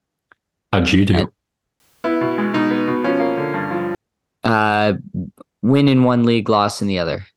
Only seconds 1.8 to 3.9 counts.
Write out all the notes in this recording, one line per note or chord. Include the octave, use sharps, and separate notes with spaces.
B3 E4
B2
G#3
B2 D#4
B3
B2
F3 C#4
A#3
D3
G2
F3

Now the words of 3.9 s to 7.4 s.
Uh, win in one league, loss in the other.